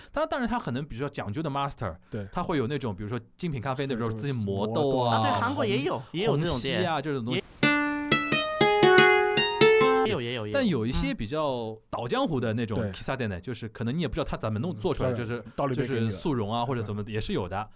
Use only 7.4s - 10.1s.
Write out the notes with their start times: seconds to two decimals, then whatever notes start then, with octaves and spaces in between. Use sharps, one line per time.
7.63 D4
8.12 E5
8.32 D#5
8.61 G#4
8.83 F#4
8.98 G#4
9.37 A#5
9.61 A4
9.81 C4